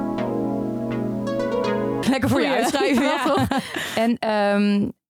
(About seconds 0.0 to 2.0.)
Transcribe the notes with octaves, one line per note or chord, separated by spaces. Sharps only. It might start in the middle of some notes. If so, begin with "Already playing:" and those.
Already playing: B2 G#3 C#4 E4
B2 G#3 A#3
B2 G#3
C#5
B4
A#4
B2 G#3 G#4